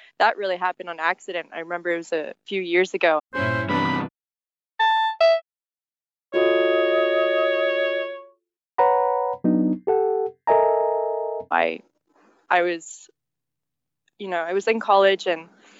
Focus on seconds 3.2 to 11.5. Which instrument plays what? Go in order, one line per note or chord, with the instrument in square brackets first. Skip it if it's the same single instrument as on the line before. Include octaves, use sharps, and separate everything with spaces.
[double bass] G2 A#2 [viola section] C#4 E4 [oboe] C5
[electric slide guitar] G2 C3 B3 [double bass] E3 [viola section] D4 B4 [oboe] B5
[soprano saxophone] A5
E5
[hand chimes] F4 F#4 A4 [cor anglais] C#5 [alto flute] D#5
[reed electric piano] B4 C#5 F#5 A#5 B5
F#3 B3 D4 D#4
G4 A4 F#5
A4 A#4 D#5 E5 G#5 A#5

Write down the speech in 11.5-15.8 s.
I I was, you know, I was in college and